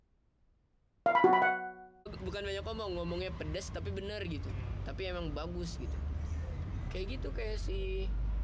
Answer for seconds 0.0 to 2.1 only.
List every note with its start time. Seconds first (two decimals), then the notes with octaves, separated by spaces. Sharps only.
1.06 F5
1.15 B5
1.24 F#4
1.33 B5
1.42 F#5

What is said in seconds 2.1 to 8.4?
bukan banyak omong ngomongnya pedas tapi bener gitu. Tapi emang bagus gitu. Kayak gitu kayak si